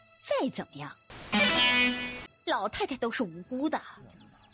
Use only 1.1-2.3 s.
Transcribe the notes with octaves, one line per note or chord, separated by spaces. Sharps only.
G#3
D5
B4
E4
B3